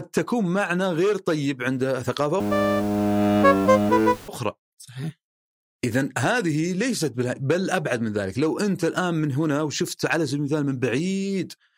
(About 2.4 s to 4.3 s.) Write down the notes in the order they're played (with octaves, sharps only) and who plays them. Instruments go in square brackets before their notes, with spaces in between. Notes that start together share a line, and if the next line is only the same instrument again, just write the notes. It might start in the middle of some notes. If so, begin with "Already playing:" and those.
Already playing: [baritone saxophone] G#2
[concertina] D5
[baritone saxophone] G2 [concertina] C#5
[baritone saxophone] G#2 [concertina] C5
[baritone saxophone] A2 [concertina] B4
[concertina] B4